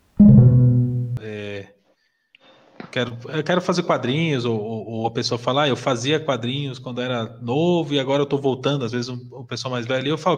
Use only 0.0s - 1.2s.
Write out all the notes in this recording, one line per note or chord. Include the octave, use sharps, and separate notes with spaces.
G#3
C3
B2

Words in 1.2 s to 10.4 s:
é, quero, eu quero fazer quadrinhos, ou, ou, a pessoa fala, ah, eu fazia quadrinhos quando era novo e agora eu tô voltando, às vezes um, o pessoal mais velho, eu falo,